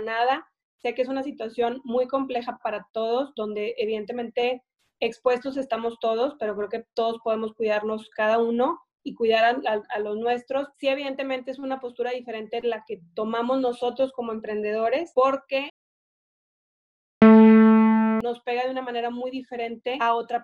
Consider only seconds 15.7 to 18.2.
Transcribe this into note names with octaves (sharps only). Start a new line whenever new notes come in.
A3